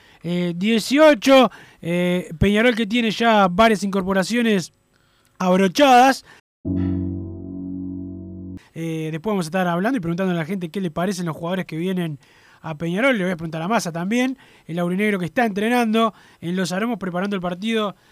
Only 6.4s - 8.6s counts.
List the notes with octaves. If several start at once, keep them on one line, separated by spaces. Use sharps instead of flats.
F#1 F#2 E3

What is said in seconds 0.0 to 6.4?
eh, 18. Eh, Peñarol que tiene ya varias incorporaciones abrochadas.